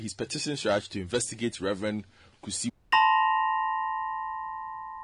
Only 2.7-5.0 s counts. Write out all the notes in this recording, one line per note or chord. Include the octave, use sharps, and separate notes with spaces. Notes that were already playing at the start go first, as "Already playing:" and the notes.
A5 B5 C6 A#6 F7